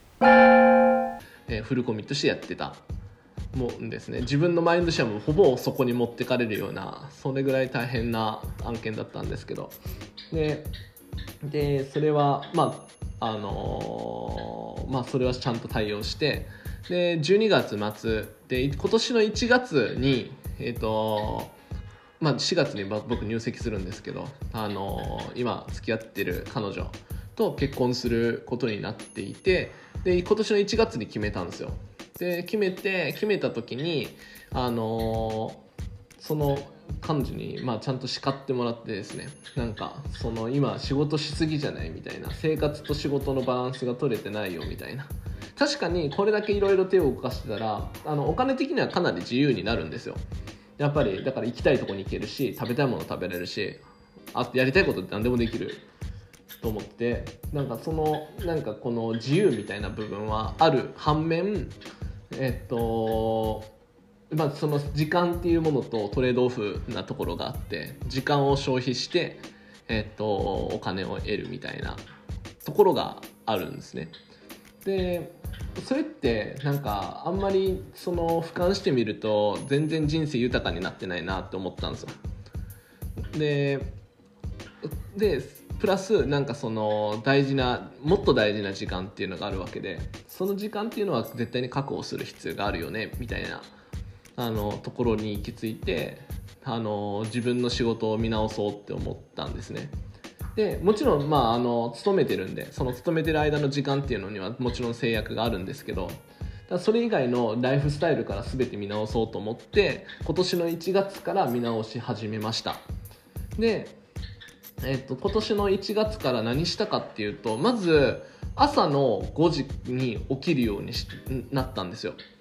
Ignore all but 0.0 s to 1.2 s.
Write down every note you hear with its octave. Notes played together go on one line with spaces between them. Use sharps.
A#3 C5 G5 G#5 F6 A6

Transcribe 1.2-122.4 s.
えー、フルコミットしてやってたもんですね。自分のマインドシェアもほぼそこに持ってかれるようなそれぐらい大変な案件だったんですけど。ででそれはまああのー、まあそれはちゃんと対応して で12月末で今年の1月にえっ、と まあ4月に僕入籍するんですけどあの今付き合ってる彼女 と結婚することになっていて で今年の1月に決めたんですよ。で決めて決めた時にあのその彼女に、まあ、ちゃんと叱ってもらってですね。なんかその今仕事しすぎじゃない？みたいな。生活と仕事のバランスが取れてないよ。みたいな。確かにこれだけいろいろ手を動かしてたらあのお金的にはかなり自由になるんですよ。やっぱりだから行きたいとこに行けるし食べたいもの食べれるしあとやりたいことって何でもできる。と思ってなんかそのなんかこの自由みたいな部分はある反面えっとまあその時間っていうものとトレードオフなところがあって時間を消費してえっとお金を得るみたいなところがあるんですね。でそれってなんかあんまりその俯瞰してみると全然人生豊かになってないなって思ったんですよ。ででプラスなんかその大事なもっと大事な時間っていうのがあるわけでその時間っていうのは絶対に確保する必要があるよねみたいなあのところに行き着いてあの自分の仕事を見直そうって思ったんですね。でもちろん、まあ、あの勤めてるんでその勤めてる間の時間っていうのにはもちろん制約があるんですけど それ以外のライフスタイルから全て見直そうと思って今年の1月から見直し始めました。で、えっと、今年の1月から何したかっていうとまず 朝の5時に起きるように なったんですよ。